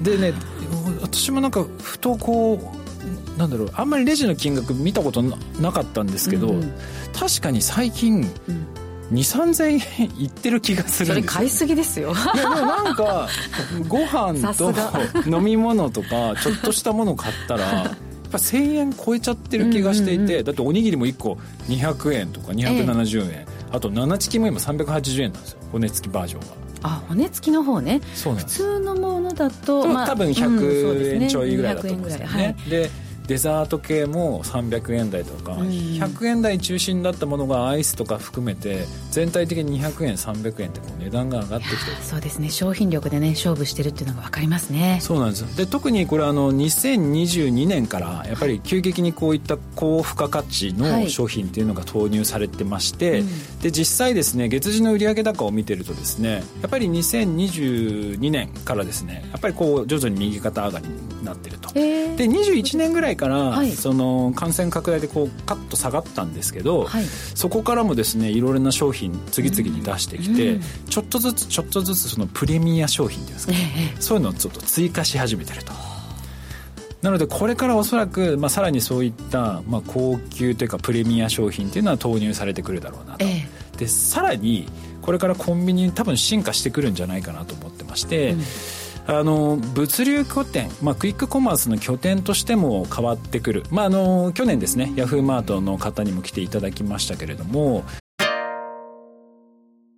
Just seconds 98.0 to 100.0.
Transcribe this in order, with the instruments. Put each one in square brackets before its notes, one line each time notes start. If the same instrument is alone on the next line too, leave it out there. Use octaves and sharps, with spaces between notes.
[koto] A#3 F4 A#4 C5 D5 D#5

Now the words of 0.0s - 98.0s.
でね私もなんかふとこうなんだろうあんまりレジの金額見たことなかったんですけど、うんうん、確かに最近、うん、2 3 0 0円いってる気がするそれ買いすぎですよ。いやでもなんかご飯と飲み物とかちょっとしたもの買ったら や っぱ1000円超えちゃってる気がしていて、うんうんうん、だっておにぎりも1個 200円とか270円、ええ、あと7チキも今380円なんですよ。骨付きバージョンがあ骨付きの方ね。普通のものだと、まあ、多分100円ちょいぐらいだと思うんですよね,、はい、で デザート系も300円台とか、うん、100円台中心だったものがアイスとか含めて全体的に200円300円ってこう値段が上がってきてる。そうですね。商品力でね勝負してるっていうのが分かりますね。そうなんです。で特にこれあの2022年からやっぱり急激にこういった高付加価値の商品っていうのが投入されてまして、はいうん、で実際ですね月次の売上高を見てるとですねやっぱり2022年からですねやっぱりこう徐々に右肩上がりになってると、で 21年ぐらいから、はい、その感染拡大でこうカッと下がったんですけど、はい、そこからもですねいろいろな商品次々に出してきて、うん、ちょっとずつちょっとずつそのプレミア商品っていうんですか、ね、そういうのをちょっと追加し始めてると。なのでこれからおそらく、まあ、さらにそういった、まあ、高級というかプレミア商品っていうのは投入されてくるだろうなと、ええ、でさらにこれからコンビニ多分進化してくるんじゃないかなと思ってまして、うんあの物流拠点、まあ、クイックコマースの拠点としても変わってくる、まあ、あの去年ですねヤフーマートの方にも来ていただきましたけれども